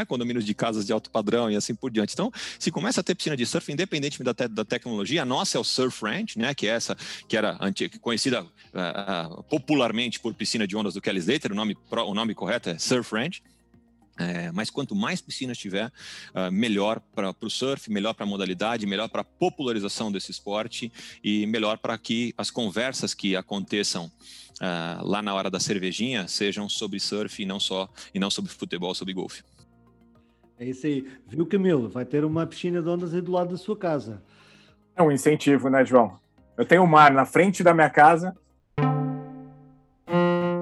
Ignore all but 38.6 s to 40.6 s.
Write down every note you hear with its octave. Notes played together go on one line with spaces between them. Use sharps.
D3 C4
F3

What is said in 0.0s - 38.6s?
Condomínios de casas de alto padrão e assim por diante. Então, se começa a ter piscina de surf, independente da, te, da tecnologia, a nossa é o Surf Ranch, né? Que é essa que era antiga, conhecida uh, popularmente por piscina de ondas do Kelly Slater, o nome, o nome correto é Surf Ranch. É, mas quanto mais piscinas tiver, uh, melhor para o surf, melhor para a modalidade, melhor para a popularização desse esporte e melhor para que as conversas que aconteçam uh, lá na hora da cervejinha sejam sobre surf e não só e não sobre futebol, sobre golfe. É isso aí. Viu, Camilo? Vai ter uma piscina de ondas aí do lado da sua casa. É um incentivo, né, João? Eu tenho o mar na frente da minha casa,